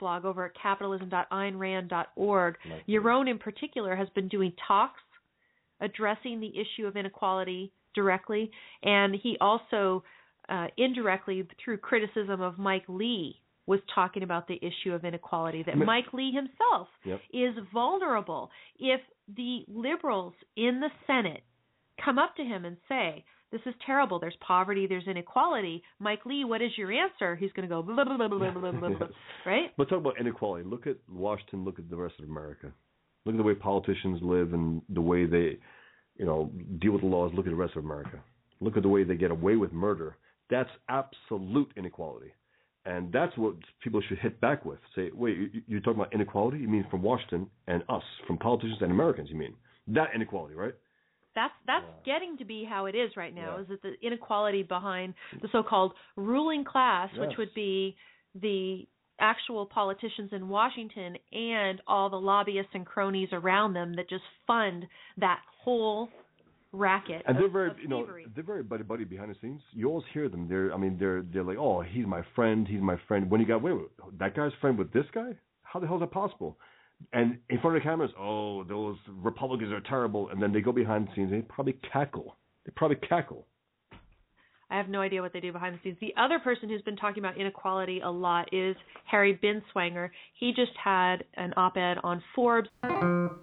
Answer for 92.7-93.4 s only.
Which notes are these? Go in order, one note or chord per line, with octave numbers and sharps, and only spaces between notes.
B3
F4
G4
F3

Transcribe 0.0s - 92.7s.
blog over at capitalism.aynrand.org. Nice. Yaron, in particular, has been doing talks addressing the issue of inequality directly, and he also uh, indirectly through criticism of Mike Lee was talking about the issue of inequality that Mike Lee himself Yep. is vulnerable if the liberals in the Senate come up to him and say this is terrible. There's poverty. There's inequality. Mike Lee, what is your answer? He's going to go blah, blah, blah, blah, blah, blah, blah, right? Let's talk about inequality. Look at Washington. Look at the rest of America. Look at the way politicians live and the way they, you know, deal with the laws. Look at the rest of America. Look at the way they get away with murder. That's absolute inequality. And that's what people should hit back with. Say, wait, you're talking about inequality? You mean from Washington and us, from politicians and Americans, you mean? That inequality, right? That's that's Yeah. getting to be how it is right now. Yeah. Is that the inequality behind the so-called ruling class, which would be the actual politicians in Washington and all the lobbyists and cronies around them that just fund that whole racket. And of, they're very, you know, thievery. they're very buddy buddy behind the scenes. You always hear them. They're, I mean, they're they're like, oh, he's my friend, he's my friend. When you got, wait, wait, that guy's friend with this guy? How the hell is that possible? And in front of the cameras, oh, those Republicans are terrible. And then they go behind the scenes. They probably cackle. They probably cackle. I have no idea what they do behind the scenes. The other person who's been talking about inequality a lot is Harry Binswanger. He just had an op-ed on Forbes,